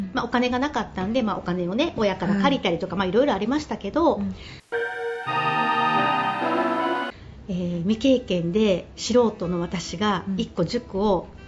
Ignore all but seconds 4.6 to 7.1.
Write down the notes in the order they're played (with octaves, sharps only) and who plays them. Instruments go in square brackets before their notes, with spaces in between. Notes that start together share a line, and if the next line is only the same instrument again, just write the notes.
[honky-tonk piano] A#4 G6 A6 [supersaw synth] F#5
[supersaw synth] C3 D#3 A#3 [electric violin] G5 A5 [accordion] A#5 D#6
[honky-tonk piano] C2 D4 F7
[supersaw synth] B3 C#4 F4 [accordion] E4
[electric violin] F#5 [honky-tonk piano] B5